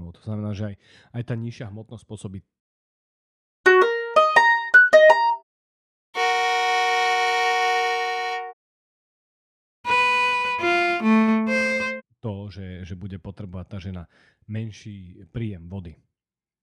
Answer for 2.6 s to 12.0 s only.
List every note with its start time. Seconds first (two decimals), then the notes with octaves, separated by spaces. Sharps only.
3.66 F#4
3.82 A#4
4.16 D#5
4.36 A#5
4.74 F#6
4.93 D#5
5.10 A#5
6.16 F#4 A#4
9.87 B4
10.61 F4
11.03 A3
11.49 C5